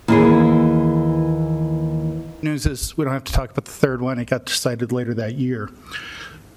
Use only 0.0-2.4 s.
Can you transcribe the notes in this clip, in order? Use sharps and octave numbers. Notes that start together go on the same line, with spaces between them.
D#2 E3 G#4